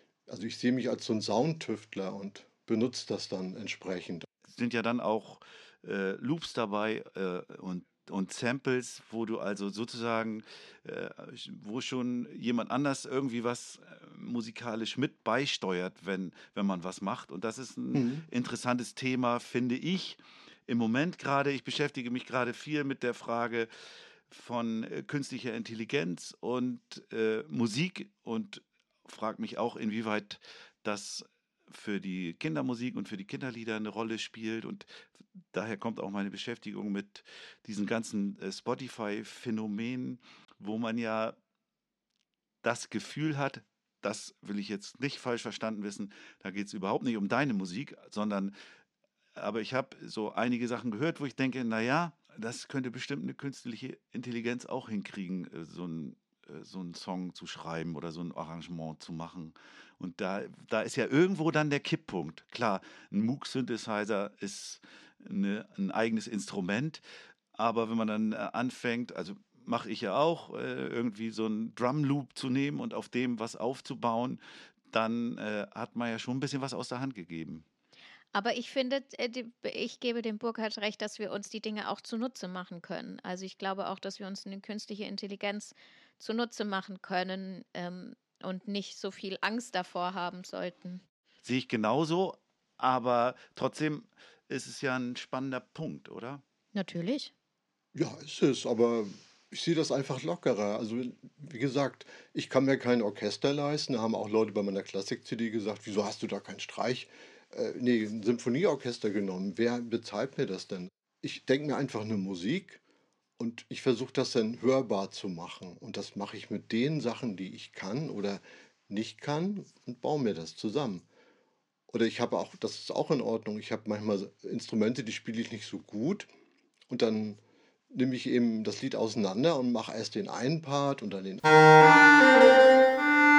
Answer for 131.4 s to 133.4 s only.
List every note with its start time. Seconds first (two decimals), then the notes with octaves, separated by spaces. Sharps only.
131.44 D#3
131.82 D4
132.21 C4
132.35 A#3
132.40 C4
132.58 C4
132.97 D4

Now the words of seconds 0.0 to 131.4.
also ich sehe mich als so ein Soundtüftler und benutze das dann entsprechend. Sind ja dann auch äh, Loops dabei äh, und und Samples, wo du also sozusagen, äh, wo schon jemand anders irgendwie was äh, musikalisch mit beisteuert, wenn, wenn man was macht. Und das ist ein mhm. interessantes Thema, finde ich. Im Moment gerade, ich beschäftige mich gerade viel mit der Frage von äh, künstlicher Intelligenz und äh, Musik und frage mich auch, inwieweit das für die Kindermusik und für die Kinderlieder eine Rolle spielt. Und daher kommt auch meine Beschäftigung mit diesen ganzen äh, Spotify-Phänomenen, wo man ja das Gefühl hat, das will ich jetzt nicht falsch verstanden wissen, da geht es überhaupt nicht um deine Musik, sondern, aber ich habe so einige Sachen gehört, wo ich denke, naja, das könnte bestimmt eine künstliche Intelligenz auch hinkriegen, äh, so ein so einen Song zu schreiben oder so ein Arrangement zu machen. Und da, da ist ja irgendwo dann der Kipppunkt. Klar, ein Moog-Synthesizer ist eine, ein eigenes Instrument, aber wenn man dann äh, anfängt, also mache ich ja auch, äh, irgendwie so einen Drum-Loop zu nehmen und auf dem was aufzubauen, dann äh, hat man ja schon ein bisschen was aus der Hand gegeben. Aber ich finde, äh, ich gebe dem Burkhardt recht, dass wir uns die Dinge auch zunutze machen können. Also ich glaube auch, dass wir uns eine künstliche Intelligenz zunutze machen können ähm, und nicht so viel Angst davor haben sollten. Sehe ich genauso, aber trotzdem ist es ja ein spannender Punkt, oder? Natürlich. Ja, ist es, aber ich sehe das einfach lockerer. Also, wie gesagt, ich kann mir kein Orchester leisten. Da haben auch Leute bei meiner Klassik-CD gesagt, wieso hast du da keinen Streich? Äh, nee, ein Symphonieorchester genommen. Wer bezahlt mir das denn? Ich denke mir einfach eine Musik und ich versuche das dann hörbar zu machen. Und das mache ich mit den Sachen, die ich kann oder nicht kann und baue mir das zusammen. Oder ich habe auch, das ist auch in Ordnung, ich habe manchmal Instrumente, die spiele ich nicht so gut und dann nehme ich eben das Lied auseinander und mache erst den einen Part und dann den